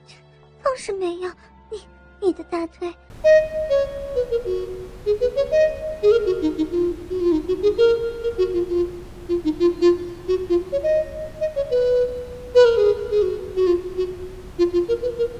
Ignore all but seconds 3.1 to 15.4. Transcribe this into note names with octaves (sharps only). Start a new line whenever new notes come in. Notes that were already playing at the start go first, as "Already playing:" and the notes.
D#5
C#5
B4
A#4
F#4
G#4
B4
C#5
D#5
G#4
A#4
F#4
D#4
D#4
F4
F#4
F4
D#4
F#4
G#4
A#4
A#4
F#4
F4
F4
F4
D#4
F4
F4
F#4
F4
C#5
D#5
D#5
C#5
B4
B4
A#4
G#4
G#4
F#4
F#4
F4
F#4
F4
F4
A#4
B4
A#4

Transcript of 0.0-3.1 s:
痛是没有。你你的大腿